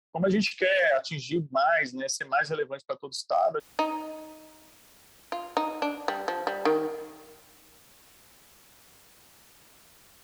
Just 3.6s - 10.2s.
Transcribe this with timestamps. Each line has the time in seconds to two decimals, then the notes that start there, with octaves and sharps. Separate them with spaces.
3.79 D#4
5.32 F4
5.57 D#4
5.82 D4
6.08 G3
6.28 F3
6.47 G3
6.65 D#3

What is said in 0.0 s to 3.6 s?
Como a gente quer atingir mais, né, ser mais relevante para todo o Estado, a